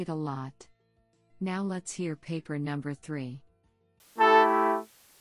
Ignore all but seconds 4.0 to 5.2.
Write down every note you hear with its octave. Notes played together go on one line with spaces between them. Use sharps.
A3 E4 G4 A4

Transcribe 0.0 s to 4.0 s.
it a lot. Now let's hear paper number 3.